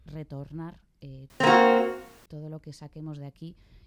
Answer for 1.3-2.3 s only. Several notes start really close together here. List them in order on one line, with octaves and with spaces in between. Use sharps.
C4 A#3 F#4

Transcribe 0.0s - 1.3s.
retornar eh,